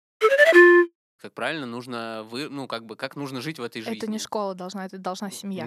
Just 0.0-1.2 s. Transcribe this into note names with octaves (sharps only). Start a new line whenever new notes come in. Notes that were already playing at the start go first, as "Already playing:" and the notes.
A4
C#5
D5
E5
F4